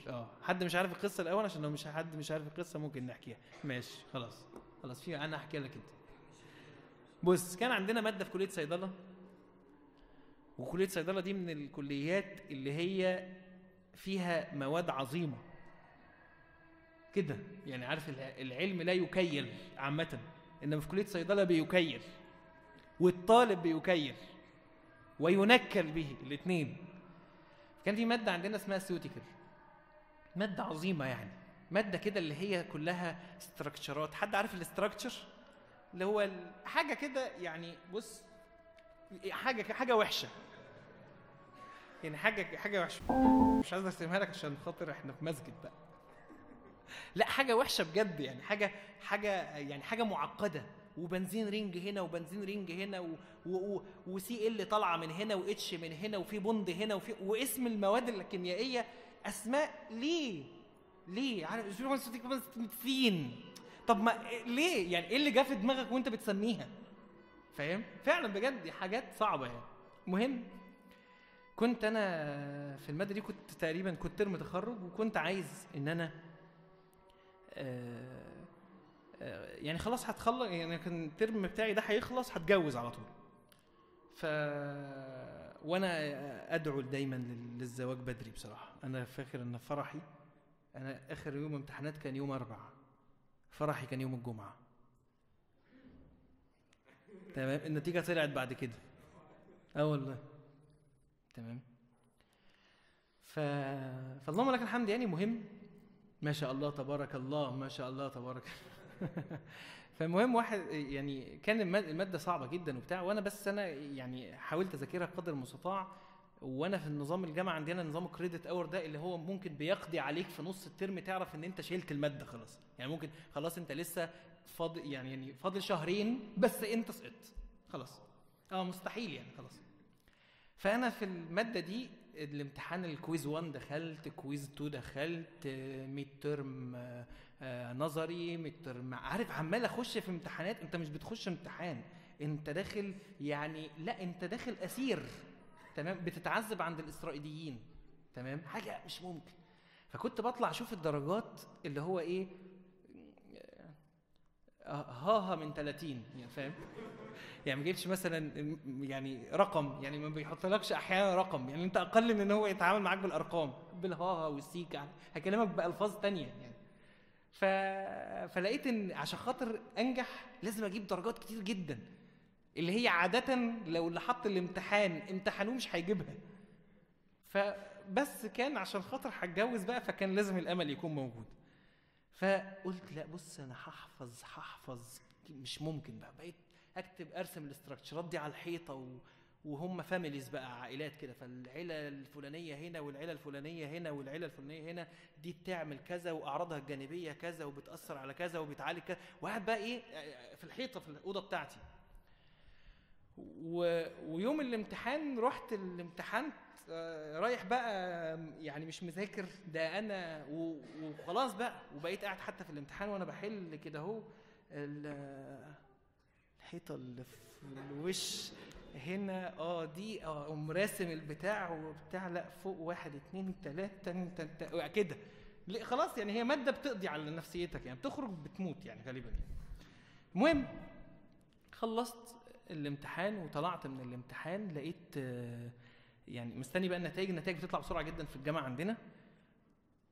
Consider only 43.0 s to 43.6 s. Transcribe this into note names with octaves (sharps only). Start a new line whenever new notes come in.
C4 G5
A3 A5
A3 A5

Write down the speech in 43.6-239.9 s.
مش عايز أرسمها لك عشان خاطر إحنا في مسجد بقى. لا حاجة وحشة بجد يعني. حاجة حاجة يعني حاجة معقدة. و benzene ring هنا و benzene ring هنا و... و... و Cl طالعة من هنا و H من هنا وفي bond هنا وفي واسم المواد الكيميائية أسماء ليه؟ ليه؟ عارف فين؟ طب ما ليه؟ يعني إيه اللي جه في دماغك وأنت بتسميها؟ فاهم؟ فعلا بجد دي حاجات صعبة يعني. مهم كنت أنا في المادة دي كنت تقريبا كنت ترم تخرج وكنت عايز إن أنا آه، يعني خلاص هتخلص يعني كان الترم بتاعي ده هيخلص هتجوز على طول. ف وأنا ادعو دايما لل- للزواج بدري بصراحة. أنا فاكر إن فرحي أنا آخر يوم امتحانات كان يوم أربع فرحي كان يوم الجمعة. تمام؟ النتيجة طلعت بعد كده. آه والله. تمام؟ ف فاللهم لك الحمد يعني مهم. ما شاء الله تبارك الله ما شاء الله تبارك فالمهم واحد يعني كان الماد- المادة صعبة جدا وبتاع وأنا بس أنا يعني حاولت أذاكرها قدر المستطاع وأنا في النظام الجامعة عندنا نظام ال credit hour ده اللي هو ممكن بيقضي عليك في نص الترم تعرف إن أنت شلت المادة خلاص. يعني ممكن خلاص أنت لسه فاضل يعني يعني فاضل شهرين بس أنت سقطت. خلاص. آه مستحيل يعني خلاص. فأنا في المادة دي الامتحان ال quiz 1 دخلت quiz 2 دخلت midterm نظري midterm عارف عمال أخش في امتحانات أنت مش بتخش امتحان أنت داخل يعني لا أنت داخل أسير تمام؟ بتتعذب عند الإسرائيليين تمام؟ حاجة مش ممكن. فكنت بطلع أشوف الدرجات اللي هو إيه آه، هاها من 30 يعني فاهم؟ يعني ما جبتش مثلا يعني رقم يعني ما بيحطلكش أحيانا رقم يعني أنت أقل من إن هو يتعامل معاك بالأرقام بالهاها والسيكا هكلمك بألفاظ تانية يعني. ف... فلقيت إن عشان خاطر أنجح لازم أجيب درجات كتير جدا اللي هي عادة لو اللي حط الامتحان امتحنوه مش هيجيبها. فبس كان عشان خاطر هتجوز بقى فكان لازم الأمل يكون موجود. فقلت لا بص أنا هحفظ هحفظ مش ممكن بقى. بقيت أكتب أرسم ال structure ات دي على الحيطة و... وهم families بقى عائلات كده. فالعيلة الفلانية هنا والعيلة الفلانية هنا والعيلة الفلانية هنا دي بتعمل كذا وأعراضها الجانبية كذا وبتأثر على كذا وبتعالج كذا. وقاعد بقى إيه في الحيطة في الأوضة بتاعتي. و... ويوم الامتحان رحت الامتحان آه، رايح بقى يعني مش مذاكر ده أنا و... وخلاص بقى وبقيت قاعد حتى في الامتحان وأنا بحل كده أهو ال- الحيطة اللي في الوش هنا آه دي آه راسم البتاع وبتاع لأ فوق واحد اتنين تلاتة تلاته كده لأ، خلاص يعني هي مادة بتقضي على نفسيتك يعني بتخرج بتموت يعني غالبا يعني. المهم خلصت الامتحان وطلعت من الامتحان لقيت آه، يعني مستني بقى النتائج النتائج بتطلع بسرعة جدا في الجامعة عندنا.